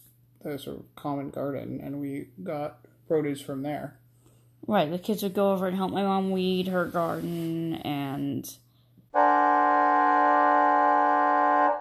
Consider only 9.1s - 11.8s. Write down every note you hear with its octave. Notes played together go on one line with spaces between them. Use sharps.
D4 A#4 C5 D5 F#5 G#5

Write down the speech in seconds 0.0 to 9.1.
the sort of common garden, and we got produce from there. Right, the kids would go over and help my mom weed her garden, and